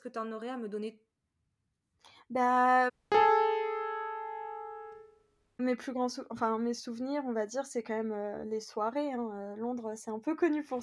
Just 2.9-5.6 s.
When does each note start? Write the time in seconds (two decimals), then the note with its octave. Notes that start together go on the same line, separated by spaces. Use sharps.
3.12 G#4 A4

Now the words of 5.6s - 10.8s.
mes plus grands enfin mes souvenirs, on va dire, c'est quand même euh, les soirées. Hein, euh, Londres, c'est un peu connu pour